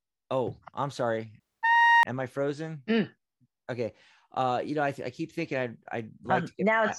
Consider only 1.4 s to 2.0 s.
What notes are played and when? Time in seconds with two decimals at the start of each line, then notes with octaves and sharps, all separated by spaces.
1.64 A#5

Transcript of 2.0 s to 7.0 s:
Am I frozen? Mm. Okay. Uh, you know, I, I keep thinking I'd, I'd like Um, to get now back-